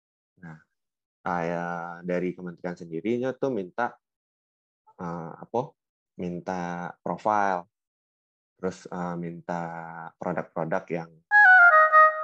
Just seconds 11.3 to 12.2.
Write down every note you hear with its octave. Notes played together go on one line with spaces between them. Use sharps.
G#5
F#5
F5
D#5
D#5